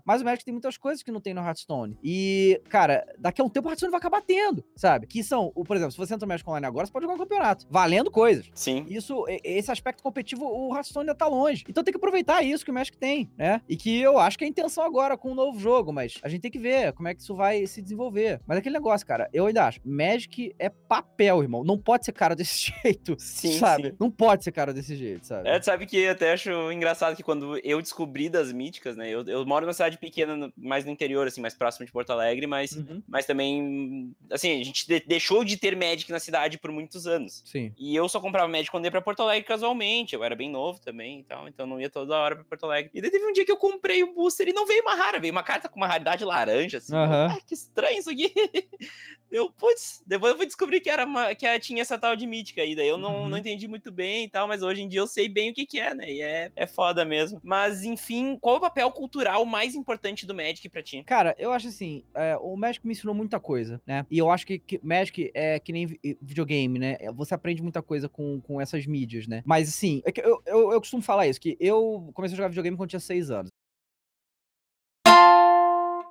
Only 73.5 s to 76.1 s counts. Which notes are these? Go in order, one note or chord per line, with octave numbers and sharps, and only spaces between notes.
F4 F5 A5 C6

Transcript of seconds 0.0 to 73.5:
Mas o Magic tem muitas coisas que não tem no Hearthstone. E, cara, daqui a um tempo o Hearthstone vai acabar tendo, sabe? Que são, por exemplo, se você entra no Magic Online agora, você pode jogar um campeonato, valendo coisas. Sim. Isso, esse aspecto competitivo, o Hearthstone ainda tá longe. Então tem que aproveitar isso que o Magic tem, né? E que eu acho que é a intenção agora com o novo jogo, mas a gente tem que ver como é que isso vai se desenvolver. Mas aquele negócio, cara, eu ainda acho, Magic é papel, irmão. Não pode ser cara desse jeito, sim, sabe? Sim. Não pode ser cara desse jeito, sabe? É, sabe que eu até acho engraçado que quando eu descobri das míticas, né? Eu, eu moro numa cidade pequena, mais no interior, assim, mais próximo de Porto Alegre, mas, uhum. mas também, assim, a gente de deixou de ter Magic na cidade por muitos anos. Sim. E eu só comprava Magic quando ia pra Porto Alegre casualmente. Eu era bem novo também e tal, então não ia toda hora pra Porto Alegre. E daí teve um dia que eu comprei o booster e não veio uma rara, veio uma carta com uma raridade laranja, assim. Uhum. Ah, que estranho isso aqui. Eu, putz, depois eu fui descobrir que, era uma, que tinha essa tal de mítica aí, daí eu não, uhum. não entendi muito bem e tal, mas hoje em dia eu sei bem o que que é, né, e é, é foda mesmo. Mas, enfim, qual é o papel cultural mais importante do Magic pra ti? Cara, eu acho assim, é, o Magic me ensinou muita coisa, né, e eu acho que, que Magic é que nem videogame, né, você aprende muita coisa com, com essas mídias, né, mas assim, é eu, eu, eu costumo falar isso, que eu comecei a jogar videogame quando tinha 6 anos,